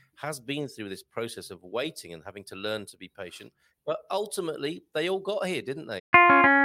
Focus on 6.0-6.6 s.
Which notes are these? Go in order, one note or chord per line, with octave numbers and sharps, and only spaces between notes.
F4
C#4
C#4